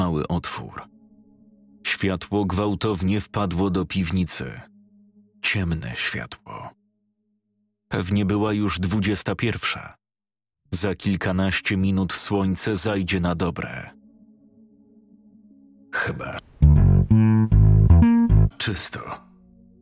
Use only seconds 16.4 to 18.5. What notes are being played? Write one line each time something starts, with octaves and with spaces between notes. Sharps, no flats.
D2
F#1
A2
G#1
E2
A#3
G#1